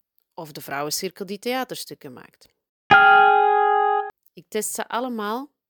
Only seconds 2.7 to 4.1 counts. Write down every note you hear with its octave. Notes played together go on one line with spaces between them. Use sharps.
G#4 G5 F6